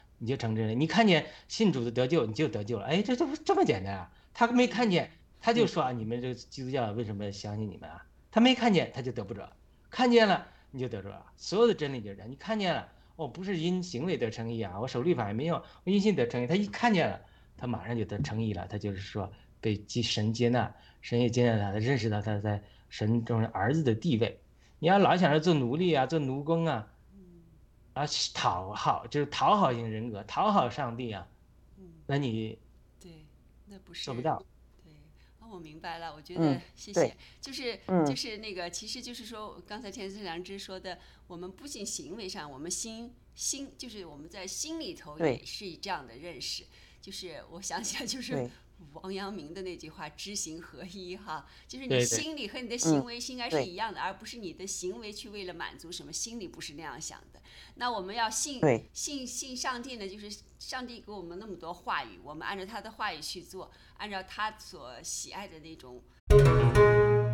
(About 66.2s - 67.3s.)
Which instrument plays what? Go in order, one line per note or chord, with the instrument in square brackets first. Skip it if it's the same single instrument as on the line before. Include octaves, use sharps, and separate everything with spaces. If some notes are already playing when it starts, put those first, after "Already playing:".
[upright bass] C#3 [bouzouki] G#3
[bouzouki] F#3
[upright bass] B2 [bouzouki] E3
[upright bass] A#2
[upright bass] A#2 [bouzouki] G#3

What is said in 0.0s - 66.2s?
你就成真了。你看见信主的得救，你就得救了。哎，这这不这么简单啊？他没看见，他就说啊，你们这个基督教为什么相信你们啊？他没看见，他就得不着；看见了，你就得着了。所有的真理就是这样。你看见了，哦，不是因行为得成义啊，我守律法也没用，我因信得成义。他一看见了，他马上就得成义了。他就是说被神接纳，神也接纳他，他认识到他在神中儿子的地位。你要老想着做奴隶啊，做奴工啊。啊，讨好就是讨好型人格，讨好上帝啊，嗯，那你对，那不是做不到。对，啊，我明白了，我觉得谢谢，就是就是那个，其实就是说，刚才天赐良知说的，我们不仅行为上，我们心心就是我们在心里头也是以这样的认识，就是我想起来就是。王阳明的那句话“知行合一”哈，就是你心里和你的行为应该是一样的，而不是你的行为去为了满足什么，心里不是那样想的。那我们要信信信上帝呢，就是上帝给我们那么多话语，我们按照他的话语去做，按照他所喜爱的那种